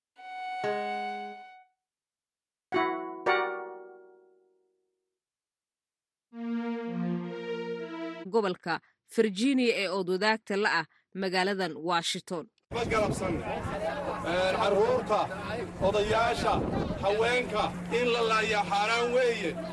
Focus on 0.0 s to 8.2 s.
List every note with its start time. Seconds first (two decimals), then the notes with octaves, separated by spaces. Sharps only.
0.22 F#5
0.64 G#3
2.72 E4 F#4 F#5
3.26 F#4 G4 A#4 D5 F#5
6.31 A#3
6.85 F3
7.20 A#4
7.77 E4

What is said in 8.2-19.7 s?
gobolka virginia ee oodwadaagta la ah magaaladan washington. Galabsan carruurta odayaasha haweenka in la laayaa xaaraan weeye.